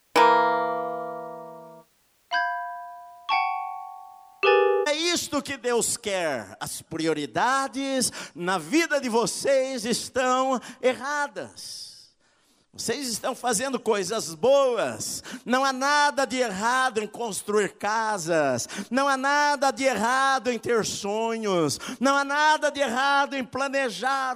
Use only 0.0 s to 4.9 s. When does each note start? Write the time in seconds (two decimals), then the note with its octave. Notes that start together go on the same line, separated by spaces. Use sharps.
0.16 E3 A#3
2.31 F5 B5 G6 G#6
3.29 F#5 G5 A5 C#6
4.43 G4 G#4 A#4 B4 G#5 A6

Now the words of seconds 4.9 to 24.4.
é isto que Deus quer, as prioridades na vida de vocês estão erradas. Vocês estão fazendo coisas boas. Não há nada de errado em construir casas. Não há nada de errado em ter sonhos. Não há nada de errado em planejar